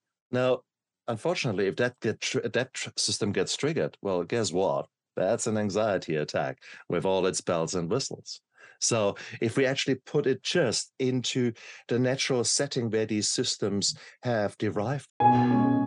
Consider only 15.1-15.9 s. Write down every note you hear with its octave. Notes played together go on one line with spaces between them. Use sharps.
B2 G#5
G#3 C#4